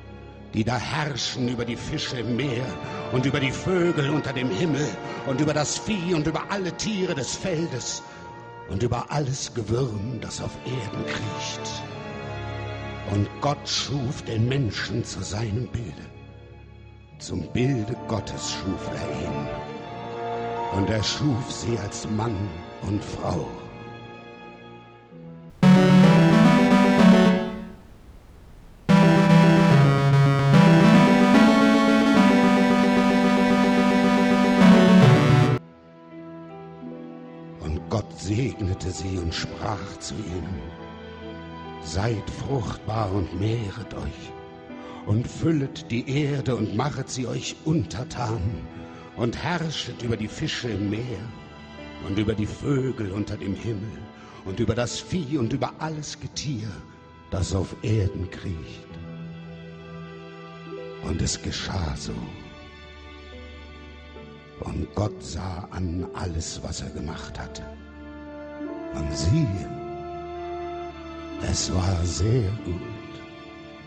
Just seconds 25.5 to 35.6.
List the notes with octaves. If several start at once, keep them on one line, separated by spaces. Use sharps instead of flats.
D3 F#3
E3 G3
A3
G3 B3
G3 B3
F#3 A3
E3 G3
E3 G3
C#3
C#3
E3 G3
A3
G3 B3
A3 C#4
C#4
G3 B3
F#3 A3
B2 D3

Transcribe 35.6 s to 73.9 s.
Und Gott segnete sie und sprach zu ihnen, Seid fruchtbar und mehret euch und füllet die Erde und machet sie euch untertan und herrschet über die Fische im Meer und über die Vögel unter dem Himmel und über das Vieh und über alles Getier, das auf Erden kriecht. Und es geschah so. Und Gott sah an alles, was er gemacht hatte. Und siehe, es war sehr gut.